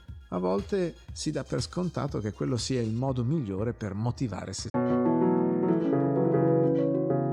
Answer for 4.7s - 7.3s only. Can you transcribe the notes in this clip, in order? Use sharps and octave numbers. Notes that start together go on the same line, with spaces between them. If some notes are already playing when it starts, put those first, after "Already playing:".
B2 C#5
B2 F#4
E3 A5
F#3 A3
A3
A3
F#3
E3 A4
E3 C#4
C#3
E3 A4
F#3 B4
E3
C#3 F#4
E3
B4
C#4
C#5
F#4
C#3 B3